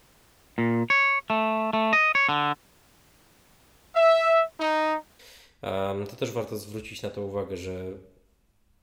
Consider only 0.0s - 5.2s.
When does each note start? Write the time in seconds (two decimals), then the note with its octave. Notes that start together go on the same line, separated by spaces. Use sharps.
0.58 A#2
0.90 C#5
1.30 A3
1.73 A3
1.93 D#5
2.15 C#5
2.29 D3
3.96 E5
4.60 D#4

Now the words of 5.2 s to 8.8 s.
Um, to też warto zwrócić na to uwagę, że